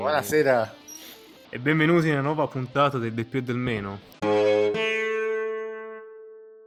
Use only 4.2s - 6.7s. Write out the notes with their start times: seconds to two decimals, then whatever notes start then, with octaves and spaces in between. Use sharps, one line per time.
4.22 G#2
4.74 A3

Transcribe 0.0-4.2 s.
Buonasera! E benvenuti nella nuova puntata del Del più e del meno.